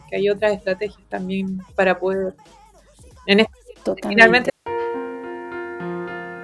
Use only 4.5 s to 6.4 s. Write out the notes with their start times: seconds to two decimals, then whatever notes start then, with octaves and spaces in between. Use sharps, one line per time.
4.66 F4 A#4
4.94 C4
5.24 F4
5.52 F4
5.80 F3
6.07 F4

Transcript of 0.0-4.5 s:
que hay otras estrategias también para poder, en finalmente